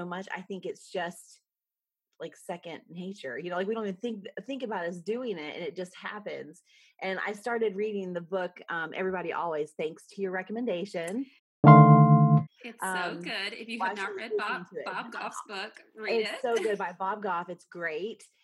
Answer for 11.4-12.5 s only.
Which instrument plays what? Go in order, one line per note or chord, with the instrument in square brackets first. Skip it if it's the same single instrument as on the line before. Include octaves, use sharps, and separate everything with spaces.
[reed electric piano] D3 D#3 A3 F5 C6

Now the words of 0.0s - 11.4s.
much i think it's just like second nature you know like we don't even think think about us doing it and it just happens and i started reading the book um, everybody always thanks to your recommendation